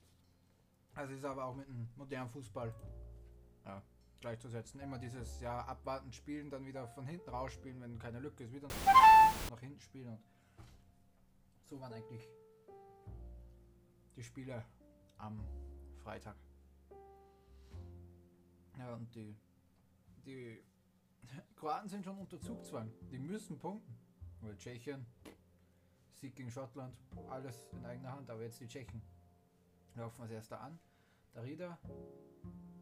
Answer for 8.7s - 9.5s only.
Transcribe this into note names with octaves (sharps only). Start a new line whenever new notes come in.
G5
C6
A5